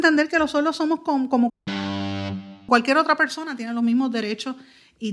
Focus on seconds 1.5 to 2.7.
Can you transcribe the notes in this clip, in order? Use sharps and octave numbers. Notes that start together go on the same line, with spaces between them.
G2